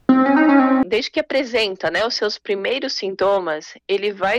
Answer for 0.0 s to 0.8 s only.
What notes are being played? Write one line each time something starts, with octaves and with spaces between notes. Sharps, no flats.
C4
C#4
D#4
C#4
C4